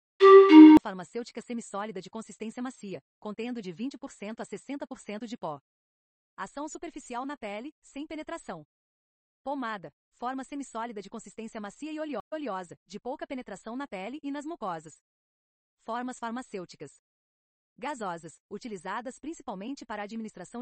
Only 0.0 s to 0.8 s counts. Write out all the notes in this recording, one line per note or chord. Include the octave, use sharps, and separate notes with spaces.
G4
D#4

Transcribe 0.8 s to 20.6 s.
farmacêutica semissólida de consistência macia, contendo de 20% a 60% de pó. Ação superficial na pele, sem penetração. Pomada. Forma semissólida de consistência macia e oleosa, de pouca penetração na pele e nas mucosas. Formas farmacêuticas. Gasosas, utilizadas principalmente para a administração